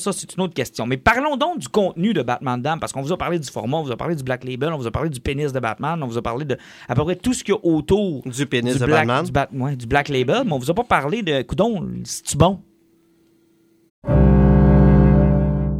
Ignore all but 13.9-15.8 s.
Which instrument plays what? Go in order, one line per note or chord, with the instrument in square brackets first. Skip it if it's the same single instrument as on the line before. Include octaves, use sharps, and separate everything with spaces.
[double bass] C2 D3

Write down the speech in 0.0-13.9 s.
Ça, c'est une autre question. Mais parlons donc du contenu de Batman Dam, parce qu'on vous a parlé du format, on vous a parlé du Black Label, on vous a parlé du pénis de Batman, on vous a parlé de à peu près tout ce qu'il y a autour Du pénis du, de Black, Batman. du, ouais, du Black Label, mais on vous a pas parlé de, coudon, c'est-tu bon?